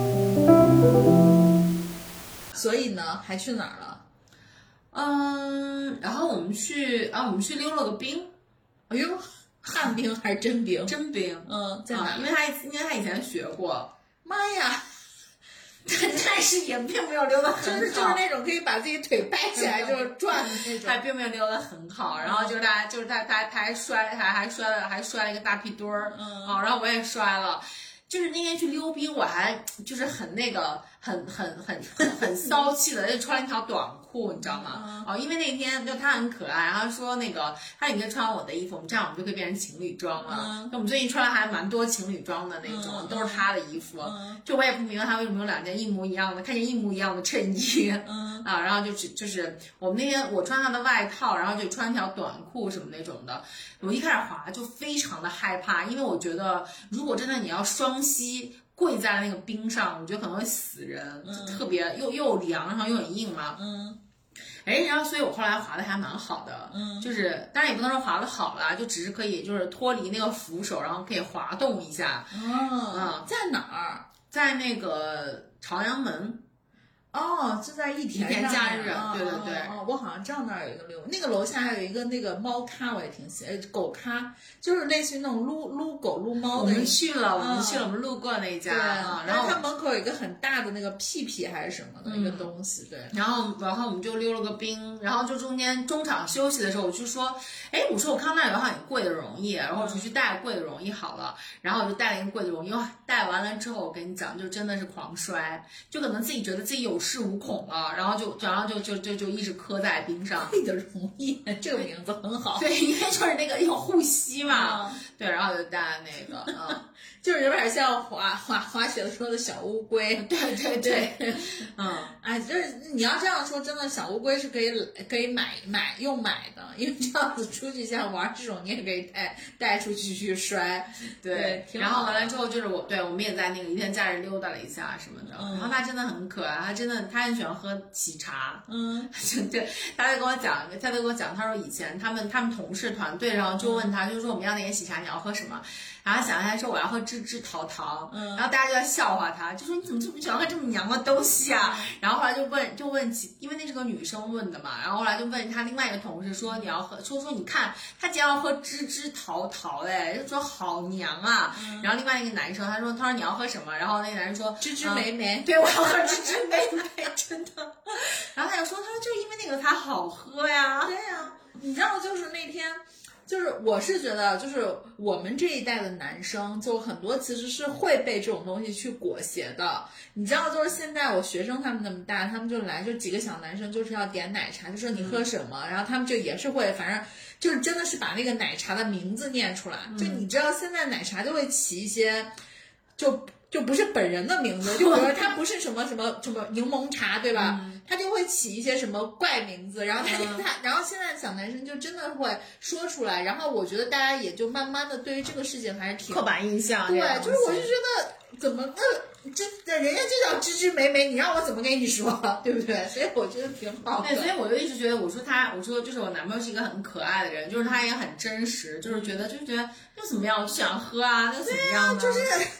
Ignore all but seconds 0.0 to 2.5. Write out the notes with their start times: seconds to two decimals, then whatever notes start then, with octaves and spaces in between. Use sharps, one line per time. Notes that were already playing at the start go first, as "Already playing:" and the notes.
Already playing: B2 G4
0.13 G3
0.35 B2 D4
0.48 E4
0.59 C3 F4
0.71 E4
0.82 A3 B4
0.94 G4
1.05 F3 E4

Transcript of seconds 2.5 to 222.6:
所以呢，还去哪儿了？嗯，然后我们去啊，我们去溜了个冰。哎呦，旱冰还是真冰？真冰。嗯，在哪？因为他因为他以前学过。妈呀！但是也并没有溜得很好，就是就是那种可以把自己腿掰起来就是转的那种，他并没有溜得很好。然后就是他就是他他他还摔还还摔了还摔了一个大屁墩儿，嗯，啊，然后我也摔了。就是那天去溜冰，我还就是很那个很很很 很很骚气的，就穿了一条短裤，你知道吗？哦，因为那天就他很可爱，然后说那个他你可以穿我的衣服，我们这样我们就可以变成情侣装了。那我们最近穿了还蛮多情侣装的那种，都是他的衣服。就我也不明白他为什么有两件一模一样的，看见一模一样的衬衣。嗯啊，然后就是就是我们那天我穿他的外套，然后就穿条短裤什么那种的。我一开始滑就非常的害怕，因为我觉得如果真的你要双膝跪在那个冰上，我觉得可能会死人，特别又又凉，然后又很硬嘛。嗯，哎，然后所以我后来滑的还蛮好的，嗯，就是当然也不能说滑的好啦，就只是可以就是脱离那个扶手，然后可以滑动一下。嗯，在哪儿？在那个朝阳门。哦，就在一田益田上假日哦对对对哦哦，我好像知道那儿有一个溜，那个楼下还有一个那个猫咖，我也挺喜，呃狗咖，就是类似于那种撸撸狗撸猫的我们。去了，我们嗯去了，我们路过那一家对，啊，然然后后它门口有一个很大的那个屁屁还是什么的一个嗯东西，对。然后，然后我们就溜了个冰，然后就中间中场休息的时候，我就说，哎，我说我看到那有好像有贵的容易，然后我就去带贵的容易好了，然后我就带了一个贵的容易，哇，带完了之后，我跟你讲，就真的是狂摔，就可能自己觉得自己有恃无恐了，然后就，然后就就就就一直磕在冰上。你的容易，这个名字很好。对，因为就是那个要护膝嘛，嗯对，然后就带那个，嗯，就是有点像滑滑滑雪的时候的小乌龟。对对对，嗯， 哎，就是你要这样说，真的小乌龟是可以可以买买用买的，因为这样子出去像玩这种，你也可以带带出去去摔。对挺然后完了之后，就是我对我们也在那个一天假日溜达了一下什么的。嗯然后他真的很可爱，他真的他很喜欢喝喜茶。嗯，对，他就跟我讲，他就跟我讲，他说以前他们他们同事团队，然后就问他，就说我们要那个喜茶，你要喝什么？然后他想一下说我要喝芝芝桃桃，嗯然后大家就在笑话他，就说你怎么这么喜欢喝这么娘的东西啊？然后后来就问就问其，因为那是个女生问的嘛，然后后来就问他另外一个同事说你要喝，说说你看他竟然要喝芝芝桃桃嘞，就说好娘啊。然后另外一个男生他说他说你要喝什么？然后那个男生说芝芝嗯美美。对，我要喝芝芝梅梅， 真的。然后他就说，他说就因为那个才好喝呀。对呀、你知道，就是那天，就是我是觉得，就是我们这一代的男生，就很多其实是会被这种东西去裹挟的。你知道，就是现在我学生他们那么大，他们就来，就几个小男生就是要点奶茶，就说你喝什么，然后他们就也是会，反正就是真的是把那个奶茶的名字念出来。就你知道，现在奶茶就会起一些，就。就不是本人的名字，就比如说他不是什么什么什么柠檬茶，对吧？他就会起一些什么怪名字，然后他就他，然后现在小男生就真的会说出来，然后我觉得大家也就慢慢的对于这个事情还是挺刻板印象，对，就是我就觉得怎么那这人家就叫芝芝美美，你让我怎么跟你说，对不对？所以我觉得挺好的。对，所以我就一直觉得，我说他，我说就是我男朋友是一个很可爱的人，就是他也很真实，就是觉得就是觉得又怎么样，我就想喝啊，那怎么样呢？就是，